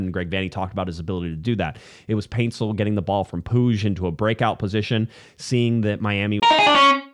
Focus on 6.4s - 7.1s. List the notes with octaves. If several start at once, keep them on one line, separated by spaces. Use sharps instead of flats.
A#4
D#4
G#4
D4
C#4